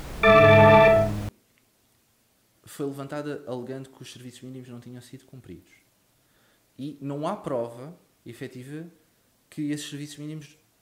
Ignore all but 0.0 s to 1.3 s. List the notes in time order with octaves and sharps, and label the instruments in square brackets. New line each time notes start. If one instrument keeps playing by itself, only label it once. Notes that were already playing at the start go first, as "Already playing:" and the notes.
[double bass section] G#2 D3 G#3 [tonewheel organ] A4 A5 D6 [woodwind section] E5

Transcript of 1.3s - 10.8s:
Foi levantada alegando que os serviços mínimos não tinham sido cumpridos. E não há prova efetiva que esses serviços mínimos